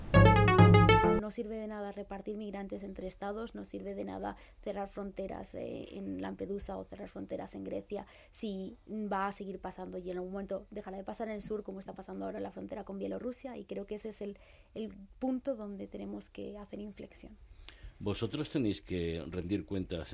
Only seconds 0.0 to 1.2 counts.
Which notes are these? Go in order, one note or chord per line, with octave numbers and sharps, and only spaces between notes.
A1 G#2 F3 C#5
A4
G#4
F#4
A1 G#2 F3 G#4
G#4
A4
F3 G#3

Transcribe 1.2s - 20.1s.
No sirve de nada repartir migrantes entre estados, no sirve de nada cerrar fronteras eh, en Lampedusa o cerrar fronteras en Grecia si va a seguir pasando y en algún momento dejará de pasar en el sur como está pasando ahora en la frontera con Bielorrusia y creo que ese es el, el punto donde tenemos que hacer inflexión. Vosotros tenéis que rendir cuentas